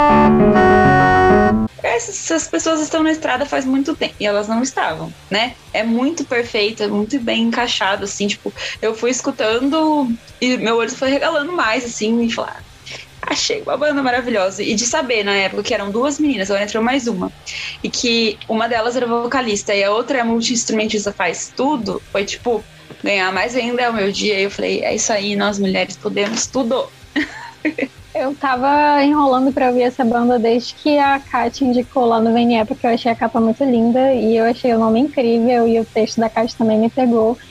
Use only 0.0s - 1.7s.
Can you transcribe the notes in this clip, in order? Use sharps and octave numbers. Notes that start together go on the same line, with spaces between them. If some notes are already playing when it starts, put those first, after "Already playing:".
Already playing: D4
D2
D2
G#3
F#2 F#4
G#3
C#3
F#2
F#2
G#3
A2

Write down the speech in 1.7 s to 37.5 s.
essas, pessoas estão na estrada faz muito tempo. E elas não estavam, né? É muito perfeito, é muito bem encaixado, assim, tipo, eu fui escutando e meu olho foi regalando mais, assim, e falar, achei uma banda maravilhosa. E de saber, na época, que eram duas meninas, agora entrou mais uma e que uma delas era vocalista e a outra é multi-instrumentista, faz tudo, foi tipo, ganhar mais ainda é o meu dia. E eu falei, é isso aí, nós mulheres podemos tudo. Eu tava enrolando pra ouvir essa banda desde que a Kátia indicou lá no VNE, porque eu achei a capa muito linda e eu achei o nome incrível e o texto da Kátia também me pegou.